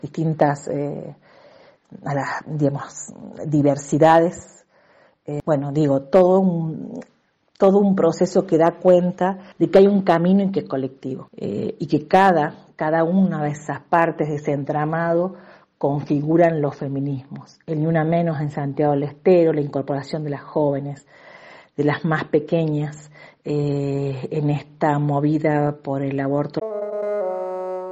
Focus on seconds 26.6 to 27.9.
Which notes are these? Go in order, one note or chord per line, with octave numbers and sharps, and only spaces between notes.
A3
G#3
G#3
G#3
G#3
F#3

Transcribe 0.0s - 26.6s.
distintas, a las, digamos, diversidades. bueno, digo, todo un, todo un proceso que da cuenta de que hay un camino y que es colectivo y que cada, cada una de esas partes de ese entramado configuran los feminismos. El ni una menos en Santiago del Estero, la incorporación de las jóvenes, de las más pequeñas eh, en esta movida por el aborto